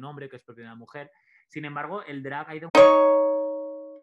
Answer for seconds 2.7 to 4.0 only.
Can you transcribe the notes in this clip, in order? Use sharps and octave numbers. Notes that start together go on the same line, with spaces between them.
D#4 C#5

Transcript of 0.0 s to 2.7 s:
hombre, que es propio de una mujer. Sin embargo, el drag ha ido